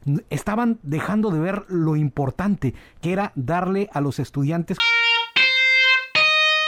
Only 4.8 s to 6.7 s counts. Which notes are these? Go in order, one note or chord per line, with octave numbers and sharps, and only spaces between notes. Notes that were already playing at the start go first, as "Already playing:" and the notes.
Already playing: A#4
C5
D#5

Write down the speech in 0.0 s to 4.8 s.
estaban dejando de ver lo importante que era darle a los estudiantes